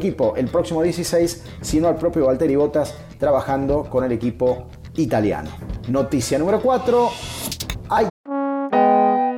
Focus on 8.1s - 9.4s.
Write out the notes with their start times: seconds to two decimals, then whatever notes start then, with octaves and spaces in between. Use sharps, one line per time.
8.28 C#4
8.73 G#3 B3 D#5 G5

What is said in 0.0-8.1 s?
equipo el próximo 16, sino al propio Valtteri Bottas trabajando con el equipo italiano. Noticia número 4. Hay